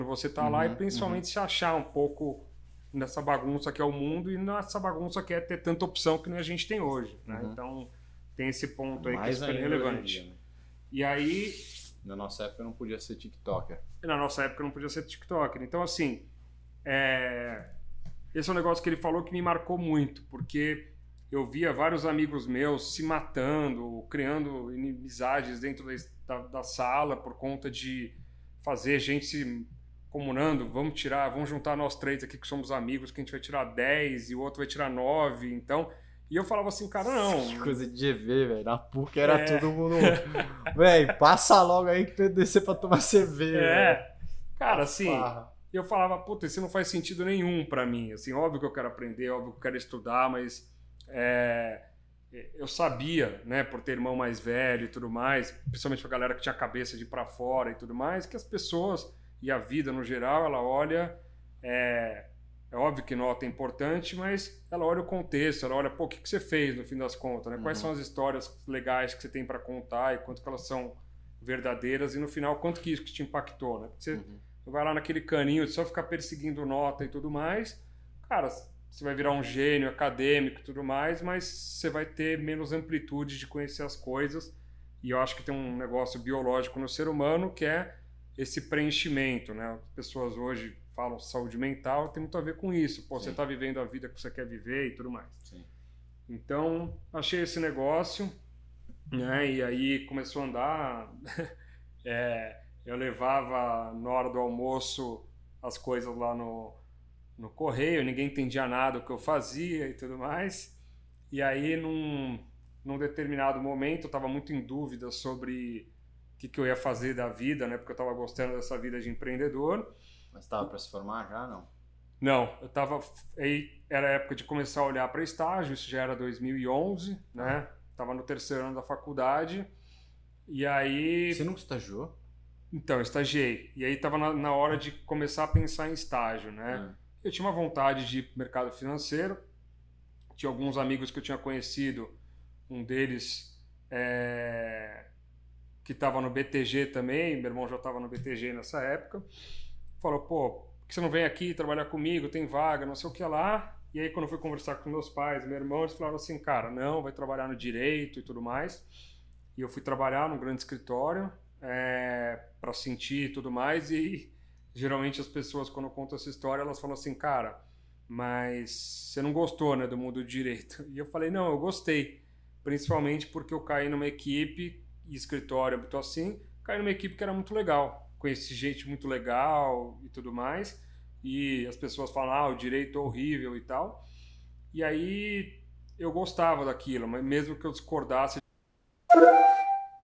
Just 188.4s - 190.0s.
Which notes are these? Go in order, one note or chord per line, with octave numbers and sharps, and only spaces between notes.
F5
E4
B4
F5
G5